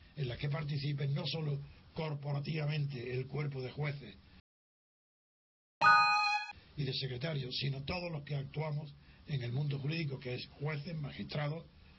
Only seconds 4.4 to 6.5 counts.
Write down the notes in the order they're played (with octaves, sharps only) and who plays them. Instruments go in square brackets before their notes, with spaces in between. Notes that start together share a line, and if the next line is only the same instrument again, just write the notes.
[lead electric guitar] G#5 [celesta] A#5 D#6 F#6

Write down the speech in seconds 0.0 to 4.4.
en las que participen no solo corporativamente el cuerpo de jueces